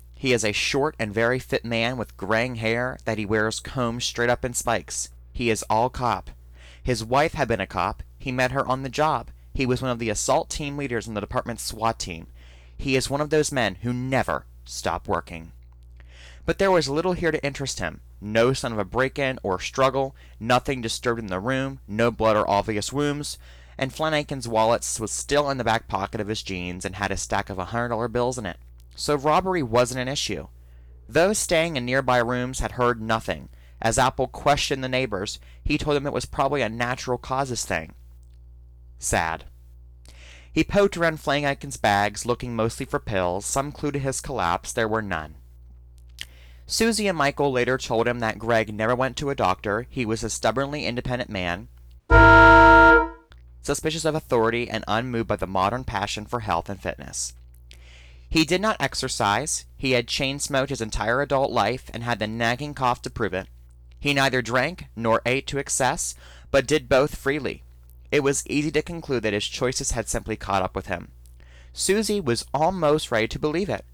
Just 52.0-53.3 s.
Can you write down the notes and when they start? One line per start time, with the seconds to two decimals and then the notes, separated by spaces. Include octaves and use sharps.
52.11 G#1 E4 A#4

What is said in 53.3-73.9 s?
suspicious of authority and unmoved by the modern passion for health and fitness. He did not exercise. He had chain smoked his entire adult life and had the nagging cough to prove it. He neither drank nor ate to excess, but did both freely. It was easy to conclude that his choices had simply caught up with him. Susie was almost ready to believe it.